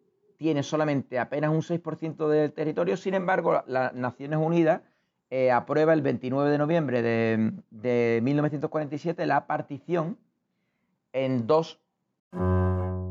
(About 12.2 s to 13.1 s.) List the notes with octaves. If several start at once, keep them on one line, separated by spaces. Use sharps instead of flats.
F#2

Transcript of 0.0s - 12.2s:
tiene solamente apenas un 6% del territorio, sin embargo, las Naciones Unidas eh, aprueba el 29 de noviembre de, 1947 la partición en dos